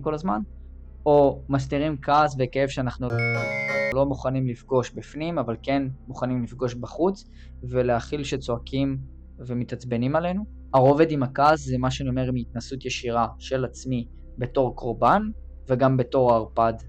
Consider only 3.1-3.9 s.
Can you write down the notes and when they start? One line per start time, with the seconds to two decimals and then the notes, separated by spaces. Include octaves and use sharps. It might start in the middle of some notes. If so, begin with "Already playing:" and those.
Already playing: A#2
3.19 C#7
3.34 C#3 G#3 C#4 C#7
3.51 C7
3.68 C#3 G#3 C#4 A#6